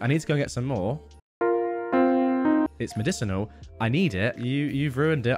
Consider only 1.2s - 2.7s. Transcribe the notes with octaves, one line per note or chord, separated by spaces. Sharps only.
F4 A#4
C4 F4
D#4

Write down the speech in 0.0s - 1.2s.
I need to go get some more.